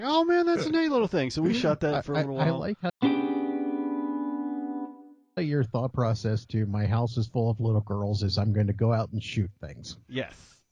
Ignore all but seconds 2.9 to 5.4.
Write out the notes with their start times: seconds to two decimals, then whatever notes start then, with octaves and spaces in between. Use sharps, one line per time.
3.02 B3 C#4 D4 G4 G#4 G5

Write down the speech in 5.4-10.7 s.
your thought process to my house is full of little girls is I'm going to go out and shoot things. Yes.